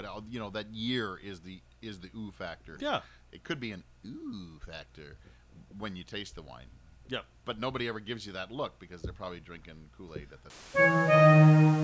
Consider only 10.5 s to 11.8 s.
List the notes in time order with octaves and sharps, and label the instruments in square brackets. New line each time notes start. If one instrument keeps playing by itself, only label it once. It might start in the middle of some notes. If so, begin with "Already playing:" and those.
[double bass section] E3 [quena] C#5
[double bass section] D#3 [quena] D#5